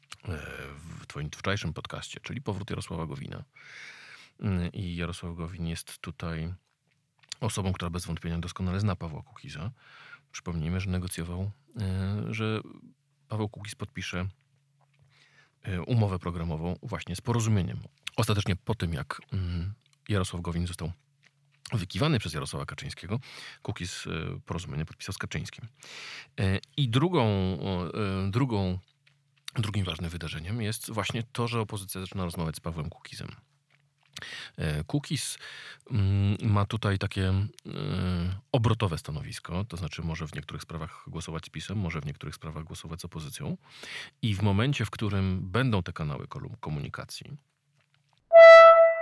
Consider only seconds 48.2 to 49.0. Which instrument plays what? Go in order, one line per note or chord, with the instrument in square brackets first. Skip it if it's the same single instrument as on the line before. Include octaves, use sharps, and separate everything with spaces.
[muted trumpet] E5